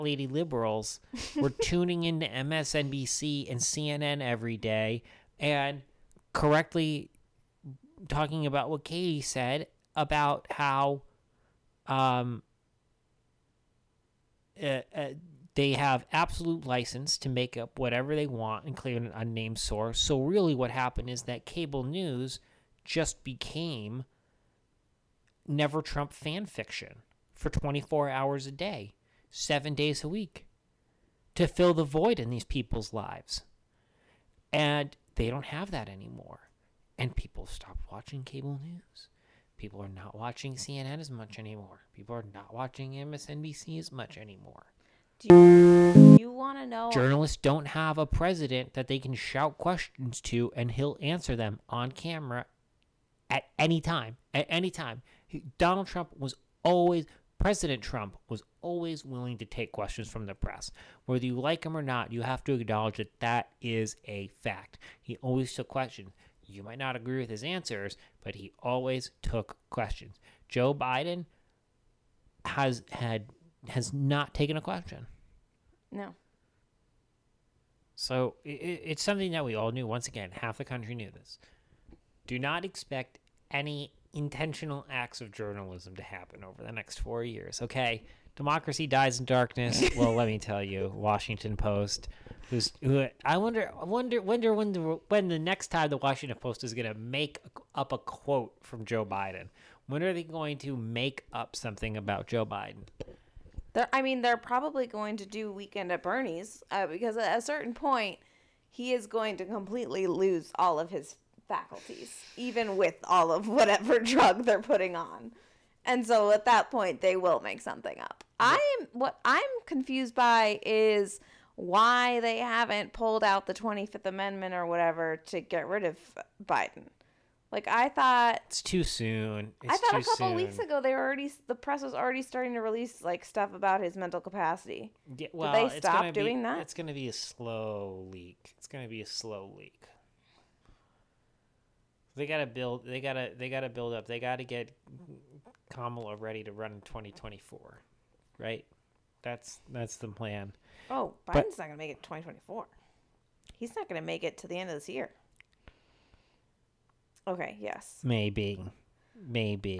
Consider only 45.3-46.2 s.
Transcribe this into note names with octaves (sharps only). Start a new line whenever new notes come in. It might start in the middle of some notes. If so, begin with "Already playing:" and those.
Already playing: F3
D#3 G#3 C4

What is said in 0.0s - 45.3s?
lady liberals were tuning into MSNBC and CNN every day and correctly talking about what Katie said about how um, uh, uh, they have absolute license to make up whatever they want and claim an unnamed source. So really, what happened is that cable news just became never Trump fan fiction for 24 hours a day, seven days a week, to fill the void in these people's lives. And they don't have that anymore. And people stopped watching cable news. People are not watching CNN as much anymore. People are not watching MSNBC as much anymore. Do